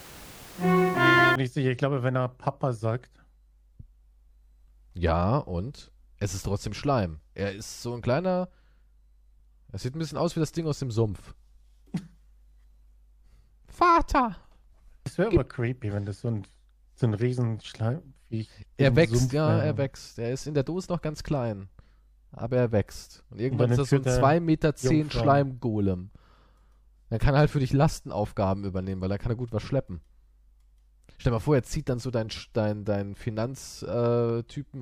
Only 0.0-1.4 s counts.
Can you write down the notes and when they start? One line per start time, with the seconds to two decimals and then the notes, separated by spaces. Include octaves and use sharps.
0.58 F3 F#4
0.97 C3 E4 F4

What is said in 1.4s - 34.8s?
nicht sicher. Ich glaube, wenn er Papa sagt, Ja, und? Es ist trotzdem Schleim. Er ist so ein kleiner. Er sieht ein bisschen aus wie das Ding aus dem Sumpf. Vater! es wäre aber creepy, wenn das so ein, so ein riesen Schleimviech Er wächst, Sumpf ja, wäre. er wächst. Er ist in der Dose noch ganz klein. Aber er wächst. Und irgendwann dann ist er so ein entführt er 2 Meter zehn. Schleimgolem. Dann kann er halt für dich Lastenaufgaben übernehmen, weil da kann er gut was schleppen. Stell mal vor, er zieht dann so dein, dein, dein Finanztypen,